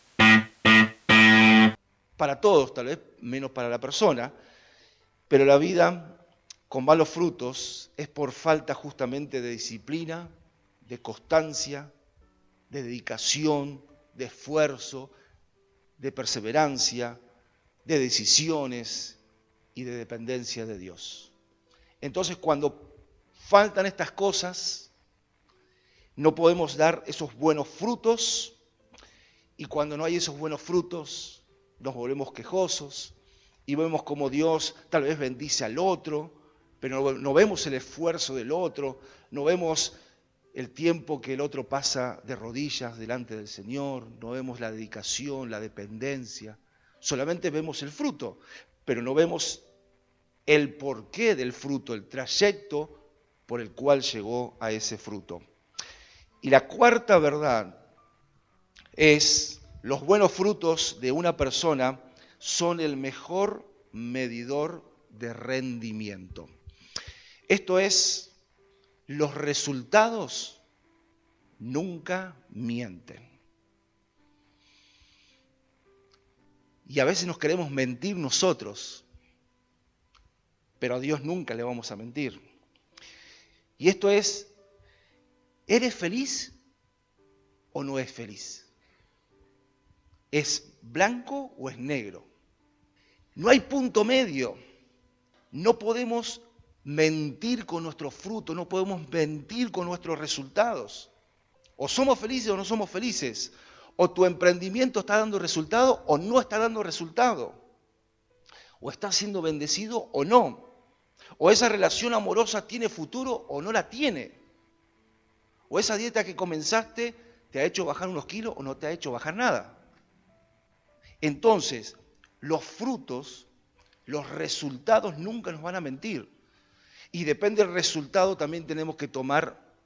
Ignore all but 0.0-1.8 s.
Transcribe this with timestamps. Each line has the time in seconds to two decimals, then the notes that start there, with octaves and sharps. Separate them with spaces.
0.20 A2
0.66 A2
1.10 A2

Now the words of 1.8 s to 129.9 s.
para todos, tal vez menos para la persona, pero la vida con malos frutos es por falta justamente de disciplina, de constancia, de dedicación, de esfuerzo, de perseverancia, de decisiones y de dependencia de Dios. Entonces cuando faltan estas cosas, no podemos dar esos buenos frutos y cuando no hay esos buenos frutos nos volvemos quejosos y vemos como Dios tal vez bendice al otro, pero no vemos el esfuerzo del otro, no vemos el tiempo que el otro pasa de rodillas delante del Señor, no vemos la dedicación, la dependencia, solamente vemos el fruto, pero no vemos el porqué del fruto, el trayecto por el cual llegó a ese fruto. Y la cuarta verdad es, los buenos frutos de una persona son el mejor medidor de rendimiento. Esto es, los resultados nunca mienten. Y a veces nos queremos mentir nosotros, pero a Dios nunca le vamos a mentir. Y esto es, ¿eres feliz o no es feliz? ¿Es blanco o es negro? No hay punto medio. No podemos mentir con nuestros frutos, no podemos mentir con nuestros resultados. O somos felices o no somos felices. O tu emprendimiento está dando resultado o no está dando resultado. O está siendo bendecido o no. O esa relación amorosa tiene futuro o no la tiene. O esa dieta que comenzaste te ha hecho bajar unos kilos o no te ha hecho bajar nada. Entonces, los frutos, los resultados nunca nos van a mentir. Y depende del resultado también tenemos que tomar